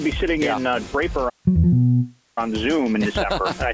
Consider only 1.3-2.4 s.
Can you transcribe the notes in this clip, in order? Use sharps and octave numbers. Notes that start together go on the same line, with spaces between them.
F#3
E2
F3
B2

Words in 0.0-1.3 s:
be sitting in uh, Draper